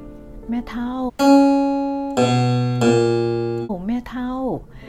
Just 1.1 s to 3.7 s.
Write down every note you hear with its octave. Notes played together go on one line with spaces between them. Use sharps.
C#4
B2
A#2